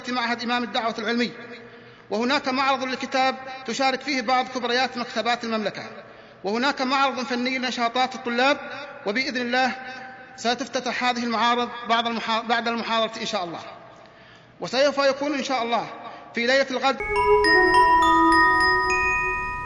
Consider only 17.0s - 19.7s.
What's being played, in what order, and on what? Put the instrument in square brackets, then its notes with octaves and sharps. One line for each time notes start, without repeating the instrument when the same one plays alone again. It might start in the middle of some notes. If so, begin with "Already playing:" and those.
Already playing: [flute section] G#4 [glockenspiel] C#7
[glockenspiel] B5
[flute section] E4 [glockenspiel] A#6
[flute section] F#4
E4
[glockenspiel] B5
D#6
[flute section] F#4 [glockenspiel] A#6
[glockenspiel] A#6
D#7